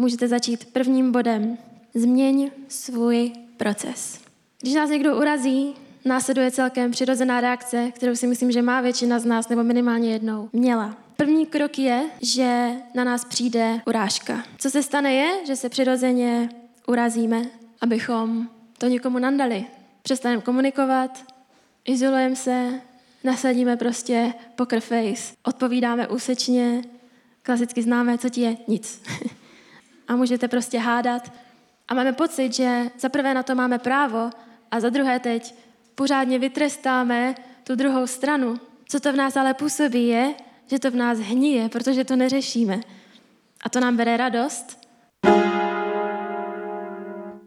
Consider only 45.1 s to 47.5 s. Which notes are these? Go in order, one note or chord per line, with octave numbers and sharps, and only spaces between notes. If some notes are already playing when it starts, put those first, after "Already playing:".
G3 G#3 F4 G#4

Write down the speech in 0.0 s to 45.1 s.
můžete začít prvním bodem. Změň svůj proces. Když nás někdo urazí, následuje celkem přirozená reakce, kterou si myslím, že má většina z nás, nebo minimálně jednou, měla. První krok je, že na nás přijde urážka. Co se stane je, že se přirozeně urazíme, abychom to někomu nandali. Přestaneme komunikovat, izolujeme se, nasadíme prostě poker face, odpovídáme úsečně, klasicky známe, co ti je, nic. a můžete prostě hádat. A máme pocit, že za prvé na to máme právo a za druhé teď pořádně vytrestáme tu druhou stranu. Co to v nás ale působí je, že to v nás hníje, protože to neřešíme. A to nám bere radost